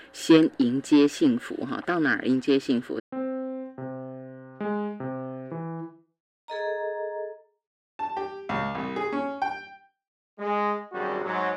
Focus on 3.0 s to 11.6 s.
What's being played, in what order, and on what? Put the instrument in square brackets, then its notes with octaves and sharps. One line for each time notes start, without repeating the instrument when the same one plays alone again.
[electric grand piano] C4
C3
G#3
C3
E3
[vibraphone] G#4 A4 D#5 A#5
[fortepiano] A5
G4
C#2
C2
G#4
C#4
G5
[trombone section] G#3
G#1 F#2 G3 F#4 G#4
G#2 F#3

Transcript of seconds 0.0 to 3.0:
先迎接幸福哈！到哪儿迎接幸福？